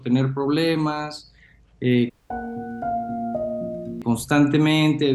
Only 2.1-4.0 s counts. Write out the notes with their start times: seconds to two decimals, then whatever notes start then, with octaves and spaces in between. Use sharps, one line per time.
2.30 A#3 F#5
2.56 A#2
2.82 A#2 F5
3.09 A#2
3.35 A#2 D#5
3.61 F3
3.86 A#2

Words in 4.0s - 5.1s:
constantemente,